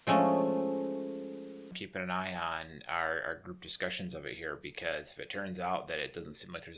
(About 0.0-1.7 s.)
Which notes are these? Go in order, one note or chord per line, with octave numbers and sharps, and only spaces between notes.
F3 G#3 A3 C#4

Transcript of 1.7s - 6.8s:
keeping an eye on our, our group discussions of it here because if it turns out that it doesn't seem like there's